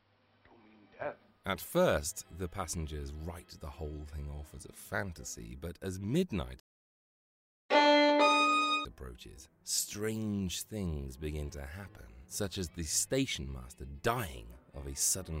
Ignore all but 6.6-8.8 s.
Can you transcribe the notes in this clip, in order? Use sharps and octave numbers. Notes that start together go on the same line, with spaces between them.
D4
D#6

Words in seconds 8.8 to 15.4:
approaches, strange things begin to happen, such as the station master dying of a sudden